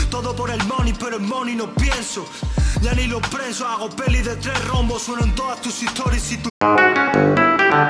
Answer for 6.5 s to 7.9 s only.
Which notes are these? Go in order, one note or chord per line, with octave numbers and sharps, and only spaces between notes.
G#2
F#4
C#4
G1
E4
G4
D3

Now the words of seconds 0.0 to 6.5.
Todo por el money, pero el money no pienso. Ya ni lo prenso, hago peli de tres rombos Suenan todas tus historias y tu